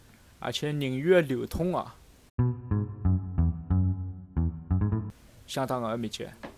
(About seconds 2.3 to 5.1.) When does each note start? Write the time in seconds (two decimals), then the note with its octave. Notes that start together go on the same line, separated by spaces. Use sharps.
2.39 B2
2.71 G#2
3.05 F#2
3.38 E2
3.70 F#2
4.37 E2
4.71 F#2
4.81 G#2
4.92 A2